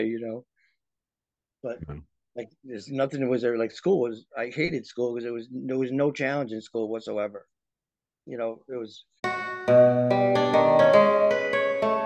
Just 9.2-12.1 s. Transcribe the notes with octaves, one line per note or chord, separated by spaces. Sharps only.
F#4
B2
G3
D4
D#3
C#4
G#3
B4
C#5
A3